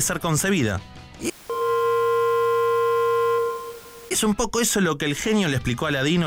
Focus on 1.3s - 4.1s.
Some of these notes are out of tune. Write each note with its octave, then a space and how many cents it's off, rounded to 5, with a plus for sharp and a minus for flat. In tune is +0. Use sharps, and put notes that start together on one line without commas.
A#4 +0 C6 +0